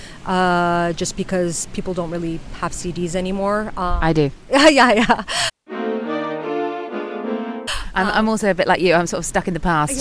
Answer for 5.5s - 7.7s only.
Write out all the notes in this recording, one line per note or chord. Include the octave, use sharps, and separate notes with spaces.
A3 A#3 C4 D#4 F#4
D#3 D4 D#4 D5
D4 F4 A4
G#3 A3 B3 D4 F4
A3 A#3 C4 E4 A4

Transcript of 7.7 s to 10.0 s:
I'm, um, I'm, also a bit like you. I'm sort of stuck in the past.